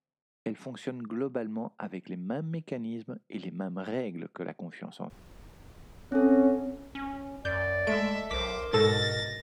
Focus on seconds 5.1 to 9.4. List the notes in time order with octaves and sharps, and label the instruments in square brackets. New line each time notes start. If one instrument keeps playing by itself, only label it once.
[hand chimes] C4 A4 [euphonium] C#4
[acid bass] C#4
[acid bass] F#2 [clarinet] D5 [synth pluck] G6
[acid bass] G#3 [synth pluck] A3 D7 [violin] A4 E5
[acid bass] B1 [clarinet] A#4 [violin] C5 D6 [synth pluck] B6
[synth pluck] G#2 A4 E7 [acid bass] B2 [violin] A6 A#6